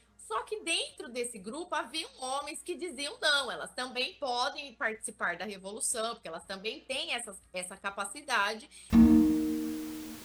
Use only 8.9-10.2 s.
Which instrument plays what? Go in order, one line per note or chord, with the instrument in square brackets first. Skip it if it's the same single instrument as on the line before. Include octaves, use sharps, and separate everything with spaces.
[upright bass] A#3 D#4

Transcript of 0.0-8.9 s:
Só que dentro desse grupo haviam homens que diziam não, elas também podem participar da revolução, porque elas também têm essa, essa capacidade